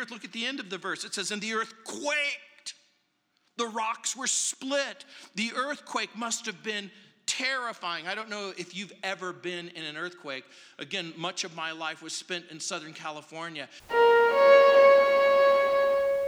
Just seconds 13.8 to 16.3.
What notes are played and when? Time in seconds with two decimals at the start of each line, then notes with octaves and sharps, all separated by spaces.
13.92 A#4
14.34 C#5
14.77 C#5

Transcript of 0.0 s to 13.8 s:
earth. Look at the end of the verse. It says, And the earth quaked the rocks were split. The earthquake must have been terrifying. I don't know if you've ever been in an earthquake. Again, much of my life was spent in Southern California,